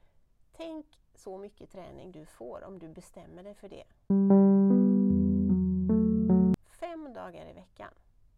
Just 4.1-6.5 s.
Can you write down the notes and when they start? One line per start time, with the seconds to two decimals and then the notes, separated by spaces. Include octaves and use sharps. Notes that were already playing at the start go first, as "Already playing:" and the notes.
Already playing: G3
4.30 G3
4.70 B3
5.10 E2
5.50 F#3
5.89 A3
6.29 F#3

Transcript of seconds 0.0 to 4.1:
Tänk så mycket träning du får om du bestämmer dig för det.